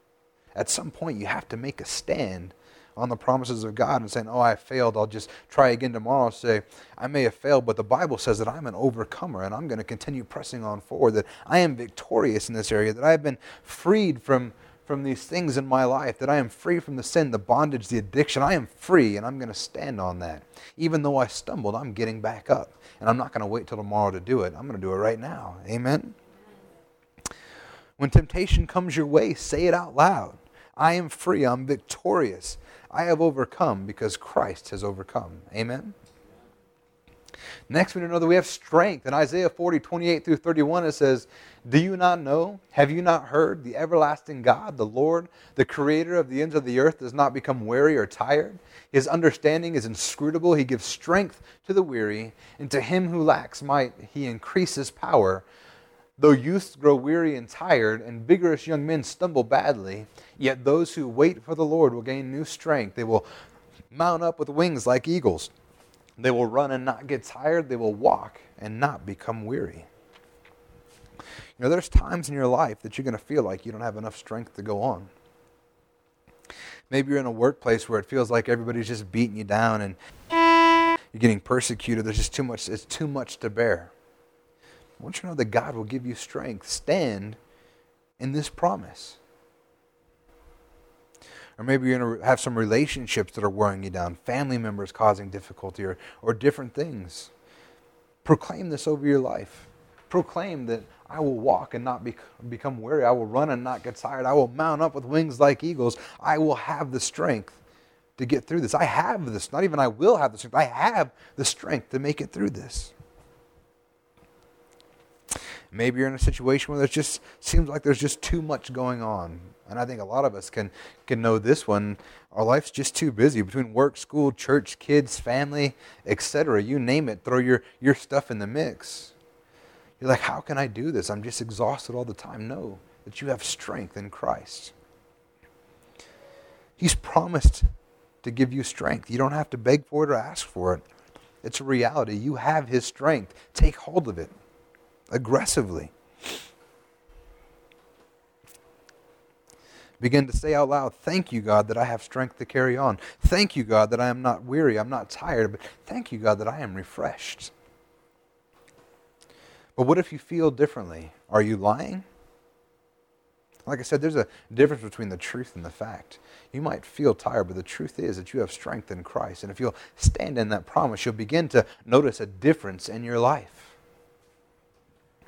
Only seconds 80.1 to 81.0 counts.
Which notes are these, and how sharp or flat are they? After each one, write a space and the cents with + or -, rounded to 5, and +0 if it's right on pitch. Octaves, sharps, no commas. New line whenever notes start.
E4 +10